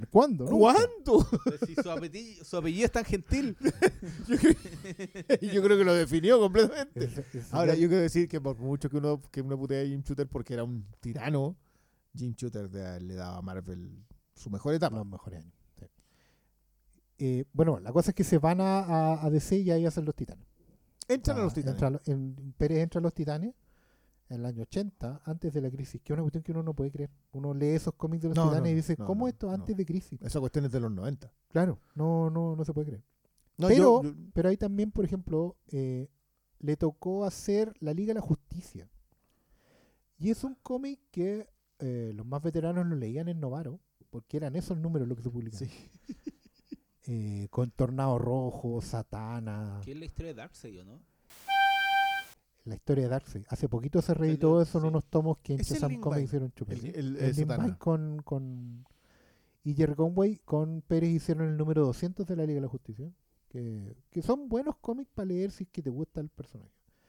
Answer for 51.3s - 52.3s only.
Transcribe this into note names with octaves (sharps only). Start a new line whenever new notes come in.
G5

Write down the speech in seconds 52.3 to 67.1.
La historia de Darkseid. Hace poquito se reeditó Salió, eso en sí. unos tomos que en el Shazam Comics hicieron chupar. El- el- El el Link con, con... Y Jerry Conway con Pérez hicieron el número 200 de la Liga de la Justicia. Que, que son buenos cómics para leer si es que te gusta el personaje.